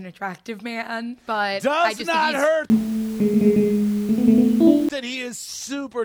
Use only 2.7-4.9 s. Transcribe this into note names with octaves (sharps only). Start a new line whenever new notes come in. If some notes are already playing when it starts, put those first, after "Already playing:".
Already playing: A3
G#3
A3
G#3
G#3
A3
B3
A3
B3
E4
D4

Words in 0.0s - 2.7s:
an attractive man, but Does I just not hurt